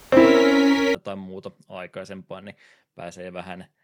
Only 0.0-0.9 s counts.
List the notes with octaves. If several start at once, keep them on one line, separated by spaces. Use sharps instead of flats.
C4 C#4 E4 A#4 B6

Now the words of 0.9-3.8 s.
jotain muuta aikaisempaa, niin pääsee vähän